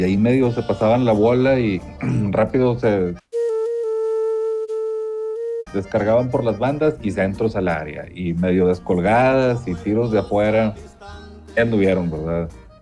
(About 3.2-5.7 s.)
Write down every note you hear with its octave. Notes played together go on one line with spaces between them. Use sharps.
A#4
A4
A#4
A4
A4
A#4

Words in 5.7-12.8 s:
descargaban por las bandas y centros al área, y medio descolgadas y tiros de afuera, ya anduvieron, ¿verdad?